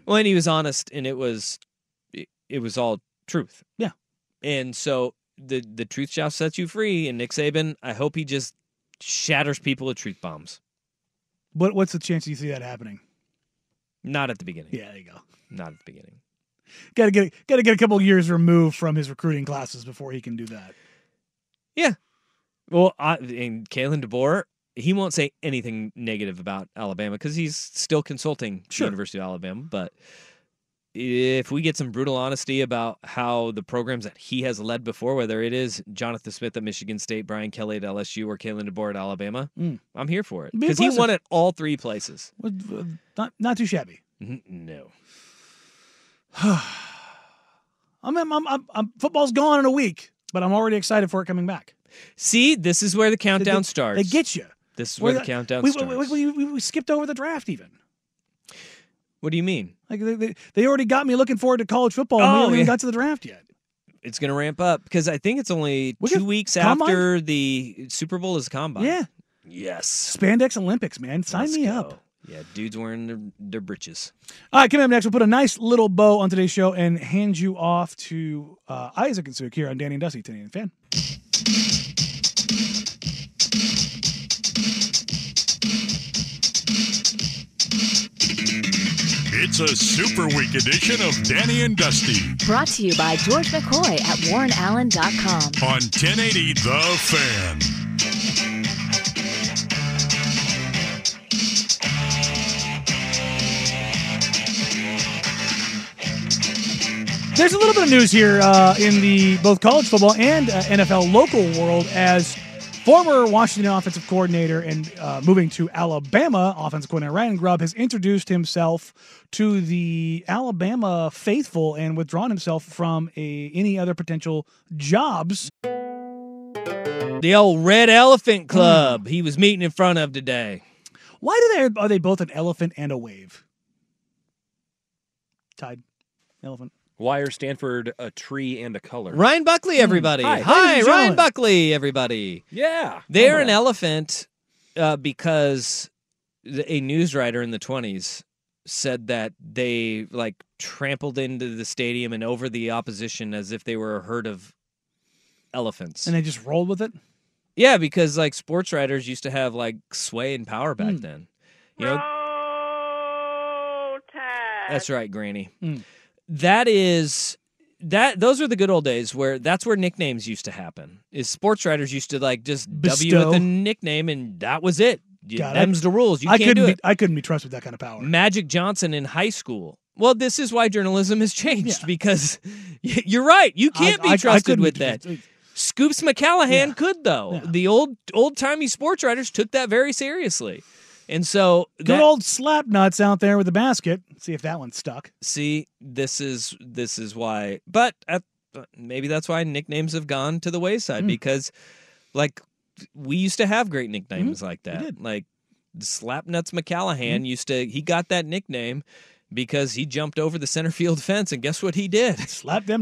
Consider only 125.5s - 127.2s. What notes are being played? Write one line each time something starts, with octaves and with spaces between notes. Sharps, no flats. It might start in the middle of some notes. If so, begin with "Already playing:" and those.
B3
G#3
F3
G3
D3
C3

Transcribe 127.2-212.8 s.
The old Red. Elephant Club he was meeting in front of today. Why do they are they both an elephant and a wave? Tide, elephant. Why are Stanford a tree and a color? Ryan Buckley, everybody. Hi. Hi, Ryan. Buckley, everybody. Yeah. They're an elephant uh, because a news writer in the 20s said that they like trampled into the stadium and over the opposition as if they were a herd of elephants. And they just rolled with it. yeah, because like sports writers used to have like sway and power back Hmm. then. You know, that's right, Granny. Hmm. That is that those are the good old days where that's where nicknames used to happen. Is sports writers used to like just W Bestow. with a nickname and that was it. God, I- them's the rules. You I can't couldn't do be, it. I couldn't be trusted with that kind of power. Magic Johnson in high school. Well, this is why journalism has changed Yeah. because you're right. You can't I- be trusted couldn't be with that. trusted. Scoops McCallahan Yeah. could though. Yeah. The old old timey sports writers took that very seriously. And so Good that- old slap nuts out there with the basket. See if that one stuck. see this is this is why but at, maybe that's why nicknames have gone to the wayside Hmm. because like we used to have great nicknames like that Mm-hmm. did. Mm-hmm. like slapnuts mccallahan used to he got that nickname because he jumped over the center field fence and guess what he did Slap them